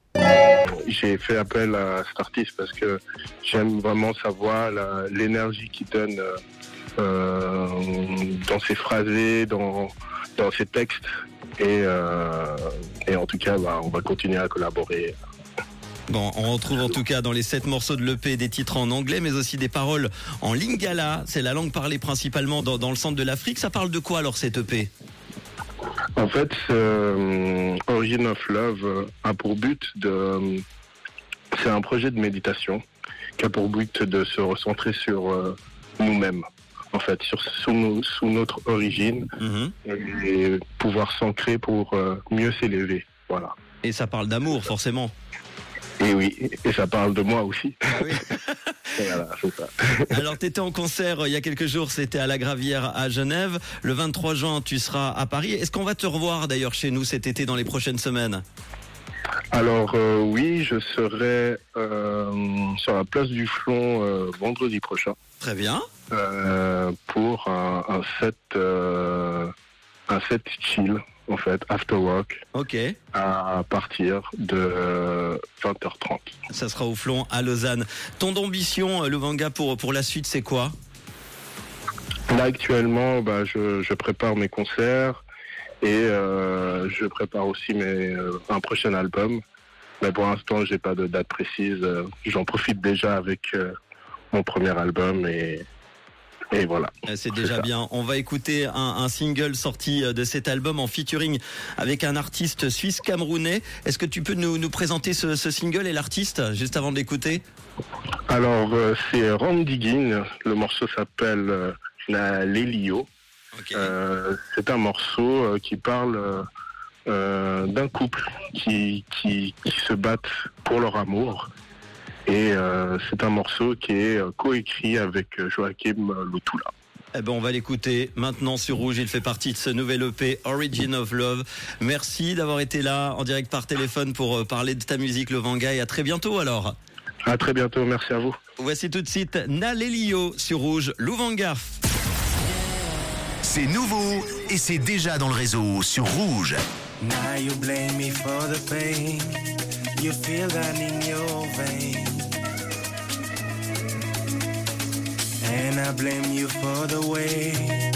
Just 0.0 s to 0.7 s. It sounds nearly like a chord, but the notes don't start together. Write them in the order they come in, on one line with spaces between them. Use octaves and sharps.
D5 A5 E5 G#5 C#5